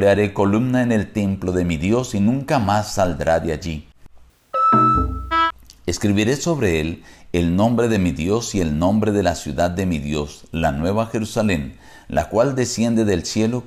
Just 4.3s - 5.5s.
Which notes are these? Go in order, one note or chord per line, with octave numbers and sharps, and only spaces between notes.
C5 E6
B2 A3 D#4
B1 F2
E4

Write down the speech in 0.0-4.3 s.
le haré columna en el templo de mi Dios y nunca más saldrá de allí